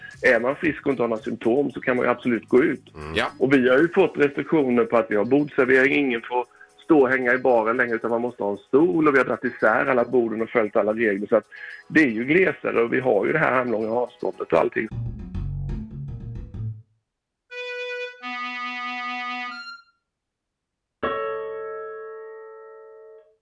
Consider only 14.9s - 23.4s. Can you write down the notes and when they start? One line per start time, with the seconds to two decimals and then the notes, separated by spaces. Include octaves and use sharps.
14.91 A#2
15.06 G#3
15.19 F#3
15.34 F#1
15.69 A3
15.91 C#3
16.08 A#2
16.20 A#2
16.35 E3
16.54 A2
17.51 B4
18.22 B3
19.51 F6
21.03 A4 C#5 D#5 C#6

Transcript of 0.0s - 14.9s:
är man frisk och inte har några symptom så kan man ju absolut gå ut. Ja. Och vi har ju fått restriktioner på att vi har bordservering, ingen får stå och hänga i baren längre utan man måste ha en stol och vi har dragit isär alla borden och följt alla regler. Så att det är ju glesare och vi har ju det här hamnlånga avståndet och allting.